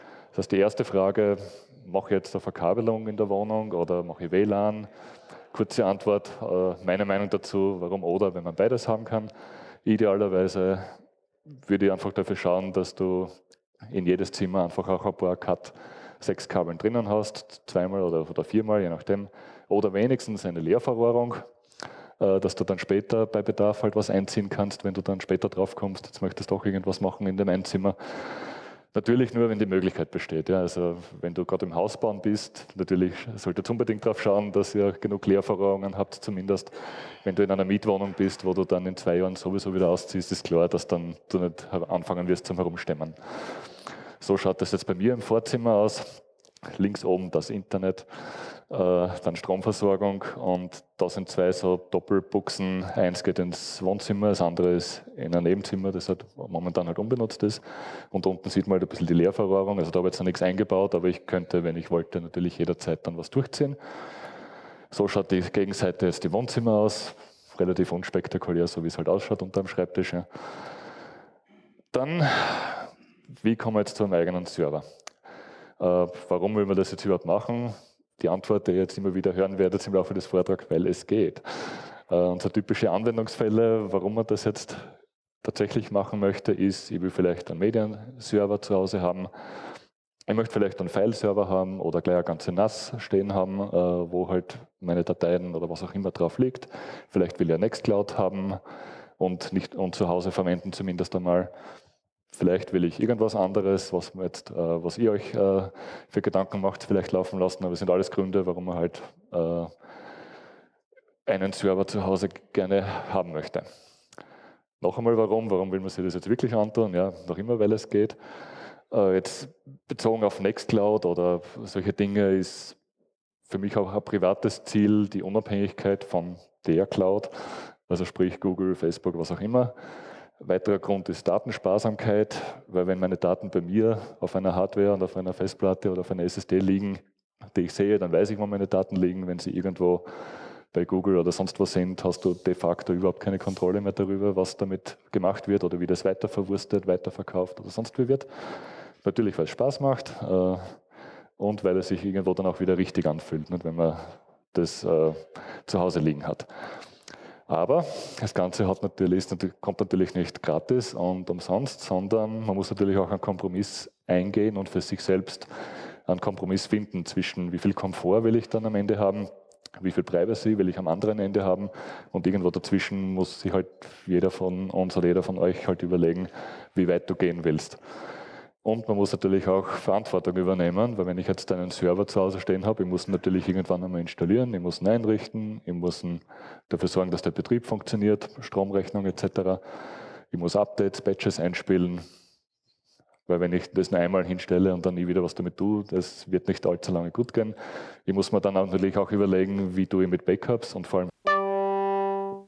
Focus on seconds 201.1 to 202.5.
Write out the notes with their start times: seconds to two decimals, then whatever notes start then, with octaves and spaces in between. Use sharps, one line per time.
201.27 G3 D5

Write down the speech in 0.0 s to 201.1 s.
Das heißt, die erste Frage, mache ich jetzt eine Verkabelung in der Wohnung oder mache ich WLAN? Kurze Antwort, äh, meine Meinung dazu, warum oder, wenn man beides haben kann. Idealerweise würde ich einfach dafür schauen, dass du in jedes Zimmer einfach auch ein paar Cut sechs Kabeln drinnen hast, zweimal oder, oder viermal, je nachdem, oder wenigstens eine Leerverrohrung, äh, dass du dann später bei Bedarf halt was einziehen kannst, wenn du dann später drauf kommst, jetzt möchtest du auch irgendwas machen in dem Einzimmer. Natürlich nur, wenn die Möglichkeit besteht. Ja. Also wenn du gerade im Haus bauen bist, natürlich solltest du unbedingt darauf schauen, dass ihr genug Leerverrohrungen habt, zumindest. Wenn du in einer Mietwohnung bist, wo du dann in zwei Jahren sowieso wieder ausziehst, ist klar, dass dann du nicht anfangen wirst zum Herumstemmen. So schaut das jetzt bei mir im Vorzimmer aus links oben das Internet, äh, dann Stromversorgung und da sind zwei so Doppelbuchsen. Eins geht ins Wohnzimmer, das andere ist in ein Nebenzimmer, das halt momentan halt unbenutzt ist. Und unten sieht man halt ein bisschen die Leerverrohrung. Also da habe ich jetzt noch nichts eingebaut, aber ich könnte, wenn ich wollte, natürlich jederzeit dann was durchziehen. So schaut die Gegenseite jetzt die Wohnzimmer aus. Relativ unspektakulär, so wie es halt ausschaut unter dem Schreibtisch. Ja. Dann, wie kommen wir jetzt zu einem eigenen Server? Äh, warum will man das jetzt überhaupt machen? Die Antwort, die ihr jetzt immer wieder hören werdet im Laufe des Vortrags, weil es geht. Äh, und so typische Anwendungsfälle, warum man das jetzt tatsächlich machen möchte, ist, ich will vielleicht einen Medienserver zu Hause haben. Ich möchte vielleicht einen File-Server haben oder gleich eine ganze NAS stehen haben, äh, wo halt meine Dateien oder was auch immer drauf liegt. Vielleicht will ich eine Nextcloud haben und nicht und zu Hause verwenden zumindest einmal. Vielleicht will ich irgendwas anderes, was, jetzt, äh, was ihr euch äh, für Gedanken macht, vielleicht laufen lassen, aber es sind alles Gründe, warum man halt äh, einen Server zu Hause gerne haben möchte. Noch einmal warum, warum will man sich das jetzt wirklich antun? Ja, noch immer, weil es geht. Äh, jetzt bezogen auf Nextcloud oder solche Dinge ist für mich auch ein privates Ziel, die Unabhängigkeit von der Cloud, also sprich Google, Facebook, was auch immer. Weiterer Grund ist Datensparsamkeit, weil wenn meine Daten bei mir auf einer Hardware und auf einer Festplatte oder auf einer SSD liegen, die ich sehe, dann weiß ich, wo meine Daten liegen. Wenn sie irgendwo bei Google oder sonst wo sind, hast du de facto überhaupt keine Kontrolle mehr darüber, was damit gemacht wird oder wie das weiterverwurstet, weiterverkauft oder sonst wie wird. Natürlich, weil es Spaß macht äh, und weil es sich irgendwo dann auch wieder richtig anfühlt, nicht? wenn man das äh, zu Hause liegen hat. Aber das Ganze hat natürlich, kommt natürlich nicht gratis und umsonst, sondern man muss natürlich auch einen Kompromiss eingehen und für sich selbst einen Kompromiss finden zwischen wie viel Komfort will ich dann am Ende haben, wie viel Privacy will ich am anderen Ende haben und irgendwo dazwischen muss sich halt jeder von uns oder jeder von euch halt überlegen, wie weit du gehen willst. Und man muss natürlich auch Verantwortung übernehmen, weil wenn ich jetzt einen Server zu Hause stehen habe, ich muss ihn natürlich irgendwann einmal installieren, ich muss ihn einrichten, ich muss dafür sorgen, dass der Betrieb funktioniert, Stromrechnung etc. Ich muss Updates, Patches einspielen, weil wenn ich das nur einmal hinstelle und dann nie wieder was damit tue, das wird nicht allzu lange gut gehen. Ich muss mir dann natürlich auch überlegen, wie tue ich mit Backups und vor allem,